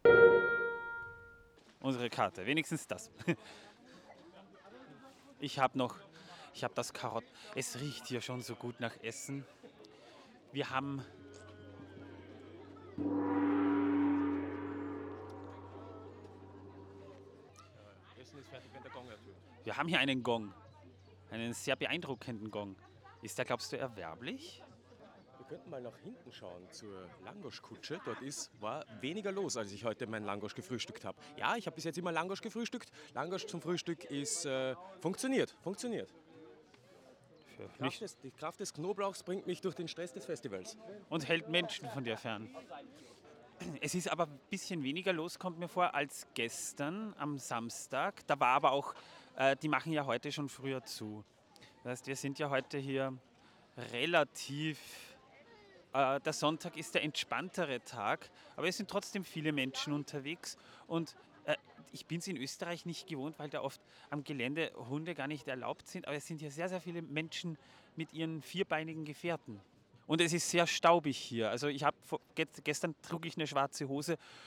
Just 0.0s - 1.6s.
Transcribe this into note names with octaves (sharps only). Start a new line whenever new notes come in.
A#4